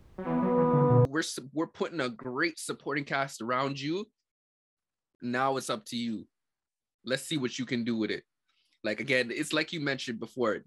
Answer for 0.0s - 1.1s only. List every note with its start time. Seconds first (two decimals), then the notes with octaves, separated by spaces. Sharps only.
0.18 F#3
0.26 E3 B3
0.42 F#3
0.57 E3
0.73 D3
0.90 B2